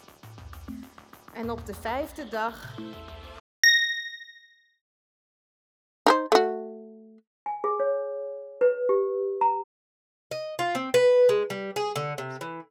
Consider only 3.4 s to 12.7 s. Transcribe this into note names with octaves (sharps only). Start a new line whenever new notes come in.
A#6
D#4 A#4 C5
A3 F#4
G#5
G#4
C#5
B4
G4
A#5
D#5
F4
C4
B4
G#3
G3
G#4
D3
C3
E3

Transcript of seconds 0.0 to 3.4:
En op de vijfde dag